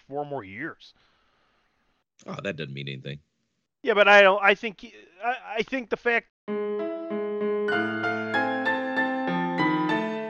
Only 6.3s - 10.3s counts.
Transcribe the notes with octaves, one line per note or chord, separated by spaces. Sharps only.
G#3
E4
G#3
G#3
F#6
A2 F5 F6
A3 F5 F6
C4 G#5 G#6
C4 A5 A6
C4 A5 A6
F3
D#3 B5 B6
A3 A5 A6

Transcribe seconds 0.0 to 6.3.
four more years. Oh, that doesn't mean anything. Yeah, but I don't. I think I, I think the fact